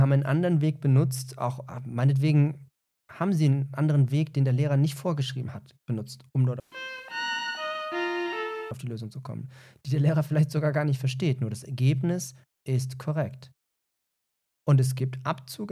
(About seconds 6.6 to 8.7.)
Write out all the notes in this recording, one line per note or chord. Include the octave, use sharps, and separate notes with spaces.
C5
A#5 F#6
D#5
F4 A#5
A4